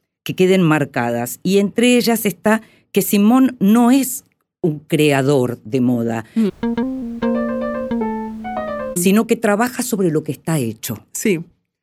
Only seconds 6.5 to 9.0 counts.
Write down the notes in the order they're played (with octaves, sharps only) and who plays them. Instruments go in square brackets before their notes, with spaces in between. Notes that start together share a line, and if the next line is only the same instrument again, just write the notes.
[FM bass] A#3
A#3
C4
A#3
[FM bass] A#3 [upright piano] C5
[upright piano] D5
C5
D5
C5
[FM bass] A#3
[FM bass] A3 [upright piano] A4
[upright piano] F#5
D#5
D5
C5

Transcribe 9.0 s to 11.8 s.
sino que trabaja sobre lo que está hecho. Sí.